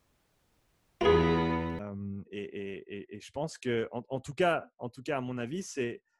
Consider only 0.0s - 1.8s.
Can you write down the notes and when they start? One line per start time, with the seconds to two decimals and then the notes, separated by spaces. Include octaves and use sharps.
1.01 E2 B3 F4 G#4